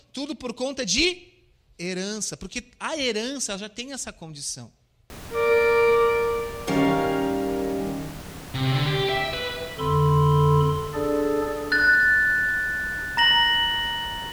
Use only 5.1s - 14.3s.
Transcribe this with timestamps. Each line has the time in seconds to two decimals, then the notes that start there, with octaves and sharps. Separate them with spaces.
5.32 A#4 D5
6.67 D#3 G3 C#4 A#4 F5
8.55 C3
8.72 D3
8.86 G4
9.09 E5
9.34 B4
9.78 F2 D3 A4 B5 C6
10.94 D4 G#4 A4 D5
11.72 F#6 A6
13.17 A#5 A#6 F#7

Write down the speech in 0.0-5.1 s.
tudo por conta de herança. Porque a herança já tem essa condição